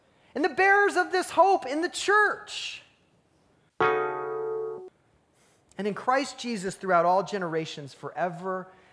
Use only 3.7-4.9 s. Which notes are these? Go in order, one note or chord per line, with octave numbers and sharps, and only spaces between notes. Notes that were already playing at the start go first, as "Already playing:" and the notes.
C#3 C#4 D#4 F#4 A4